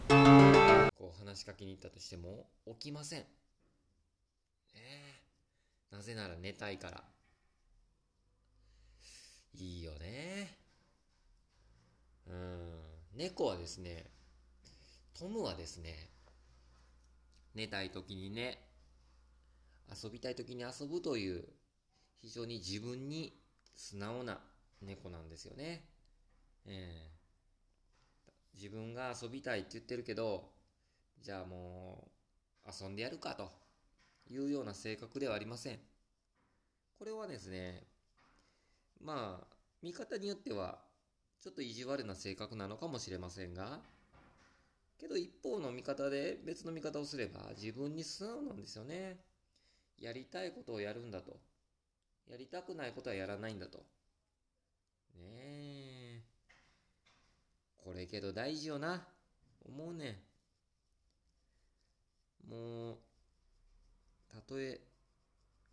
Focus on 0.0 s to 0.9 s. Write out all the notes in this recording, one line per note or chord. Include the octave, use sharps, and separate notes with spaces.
C#3 A4
C#3
G3
G3 A4
A2